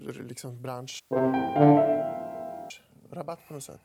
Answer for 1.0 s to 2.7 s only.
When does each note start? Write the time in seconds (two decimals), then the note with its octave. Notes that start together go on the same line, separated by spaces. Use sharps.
1.12 C3 C5
1.34 G5
1.56 D3 F5
1.77 E5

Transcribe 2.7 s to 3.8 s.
branschrabatt på något sätt?